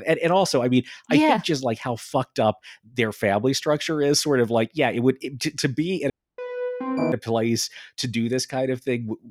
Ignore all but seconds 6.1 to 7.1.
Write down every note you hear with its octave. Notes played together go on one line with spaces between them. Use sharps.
B4
C4
D#3 E3 B3 D7